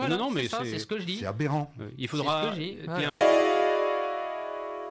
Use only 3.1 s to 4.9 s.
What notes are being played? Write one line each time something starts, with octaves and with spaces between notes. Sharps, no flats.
E4 F#4 G#4 D5 D#5 F5